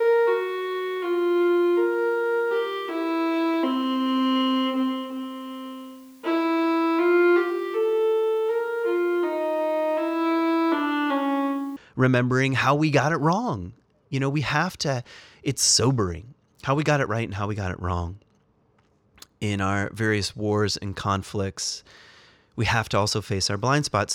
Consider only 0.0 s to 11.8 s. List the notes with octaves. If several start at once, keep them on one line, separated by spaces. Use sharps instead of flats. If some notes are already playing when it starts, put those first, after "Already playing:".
Already playing: A#4
F#4
F4
A#4
G4
E4
C4
C4
C4
E4
F4
G4
A4
A#4
F4
D#4
E4
D4
C#4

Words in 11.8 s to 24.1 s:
remembering how we got it wrong. You know, we have to, it's sobering how we got it right and how we got it wrong in our various wars and conflicts we have to also face our blind spots.